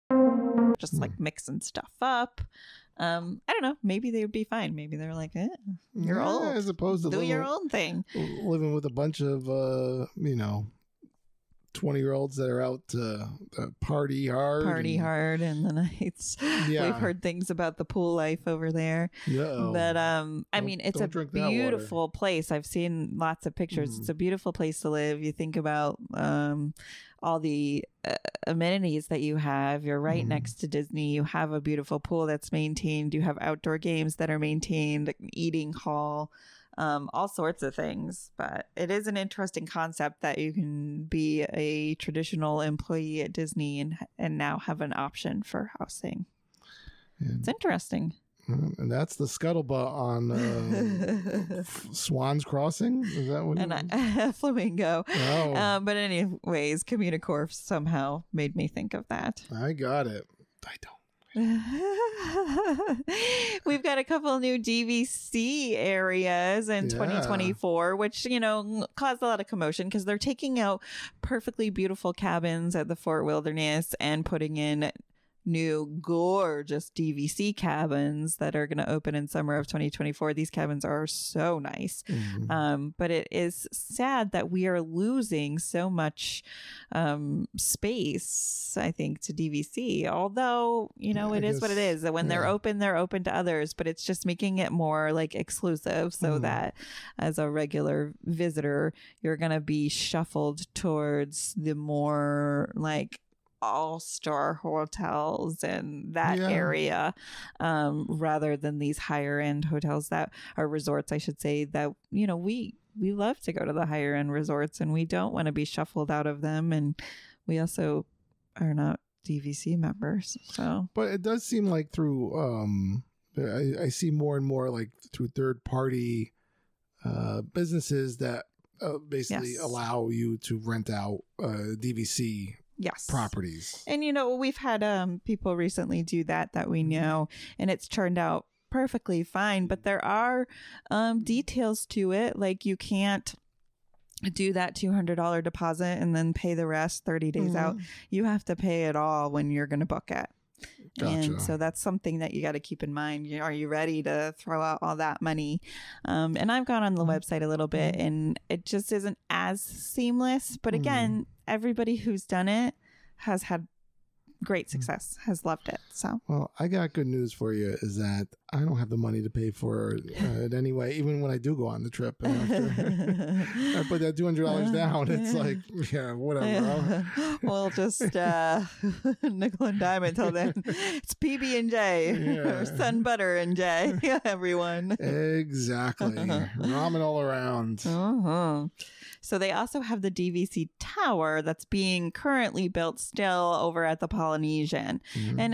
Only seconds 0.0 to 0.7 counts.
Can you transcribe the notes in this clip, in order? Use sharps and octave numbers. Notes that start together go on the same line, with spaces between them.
C4
A#3
A#3